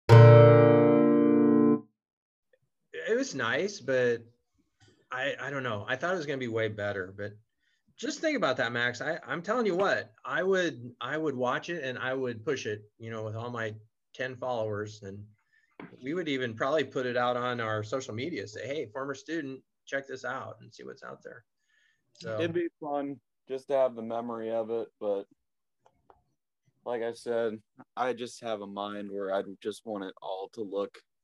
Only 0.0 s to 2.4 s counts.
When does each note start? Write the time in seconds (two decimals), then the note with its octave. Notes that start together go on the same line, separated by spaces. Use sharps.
0.09 A#2 D3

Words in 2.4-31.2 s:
it was nice, but I, I don't know. I thought it was going to be way better, but just think about that, Max. I, I'm telling you what, I would I would watch it and I would push it, you know, with all my 10 followers. And we would even probably put it out on our social media, say, hey, former student, check this out and see what's out there. So it'd be fun just to have the memory of it, but like I said, I just have a mind where I just want it all to look